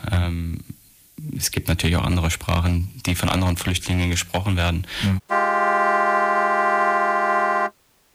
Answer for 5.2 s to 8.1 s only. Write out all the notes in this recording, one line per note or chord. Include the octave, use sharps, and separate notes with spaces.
G#3 F4 G4